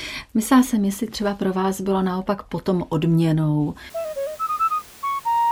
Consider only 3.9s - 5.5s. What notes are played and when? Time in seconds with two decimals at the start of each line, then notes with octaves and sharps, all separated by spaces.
3.94 E5
4.05 D#5
4.16 C#5
4.27 D#5
4.39 E6
4.48 D#6
4.59 E6
4.70 D#6
5.03 C#6
5.25 A#5